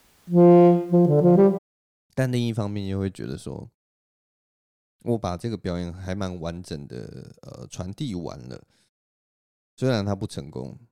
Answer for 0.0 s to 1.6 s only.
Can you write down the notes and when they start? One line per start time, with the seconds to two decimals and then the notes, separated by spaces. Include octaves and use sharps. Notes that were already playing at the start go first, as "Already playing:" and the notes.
0.30 F3
0.92 F3
1.07 D3
1.22 F3
1.37 G3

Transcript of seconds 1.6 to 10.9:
但另一方面又会觉得说，我把这个表演还蛮完整的呃传递完了。虽然他不成功，